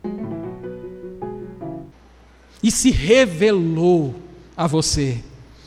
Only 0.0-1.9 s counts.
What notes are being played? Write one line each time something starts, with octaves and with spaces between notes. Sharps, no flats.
F#3 G#3
A3
A2
E3 E4
B2 F#3 F#4
F#3 B3 B4
F#3
F#3
B2 G#3 G#4
F#3
C#3 E3 E4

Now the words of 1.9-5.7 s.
e se revelou a você.